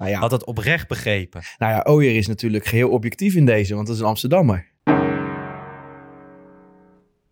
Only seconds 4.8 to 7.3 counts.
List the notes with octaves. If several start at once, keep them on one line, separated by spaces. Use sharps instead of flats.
C#2 F#2 D#3